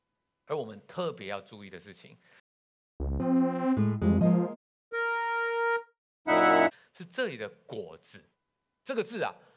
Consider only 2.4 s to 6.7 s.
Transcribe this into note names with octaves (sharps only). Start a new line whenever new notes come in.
C#2
F3 C4
A2 G#3 A3
F2 E3 G3 G#3
F3 G#3 A#3 D#5
A#4
F#2 A#2 D#4 E4 E5 F#5